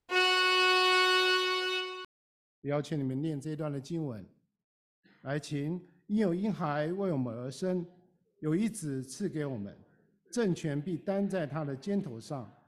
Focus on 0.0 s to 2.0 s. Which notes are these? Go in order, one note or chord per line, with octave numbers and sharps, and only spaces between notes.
F#4 F#5